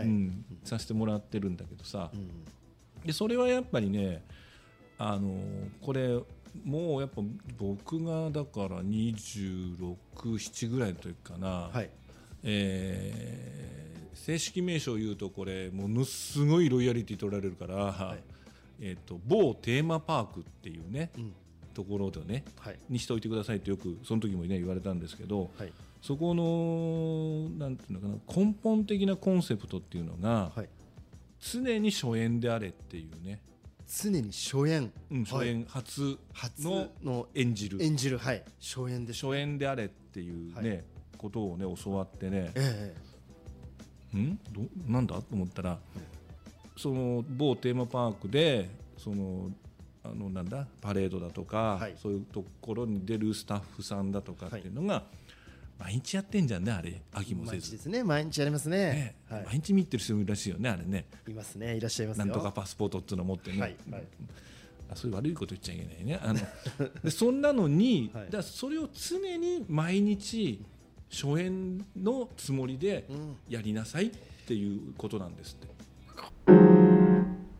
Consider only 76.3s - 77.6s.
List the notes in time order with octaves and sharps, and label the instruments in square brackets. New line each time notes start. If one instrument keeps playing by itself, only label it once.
[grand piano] D#3 F3 F#3 G#3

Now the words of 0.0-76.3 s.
うん、させてもらってるんだけどさ、うん。でそれはやっぱりねあのこれもうやっぱ 僕がだから267ぐらいの時かな、はい。えー正式名称を言うとこれものすごいロイヤリティ取られるから、いえー、と某テーマパークっていうね、うん。ところでねはい。にしておいてくださいってよくその時もね言われたんですけど、はい。そこのなんていうのかな根本的なコンセプトっていうのが、はい。常に初演であれっていうね、常に初演。うん、初演初初のの演じる。演じる。はい。初演で初演であれっていうね、はい。ことをね教わってね。ええん？どなんだ？と思ったら、その某テーマパークでそのあのなんだパレードだとか、はい。そういうところに出るスタッフさんだとかっていうのが、毎日やってんじゃんねあれ。飽きもせず、毎日ですね毎日やりますね。ね。はい。毎日見てる人もいるらしいよねあれね。いますねいらっしゃいますよ。なんとかパスポートっていうのを持ってね、はいはい。あそういう悪いこと言っちゃいけないね。あのでそんなのに、 はい。だそれを常に毎日初演のつもりでうん。やりなさいっていうことなんですって。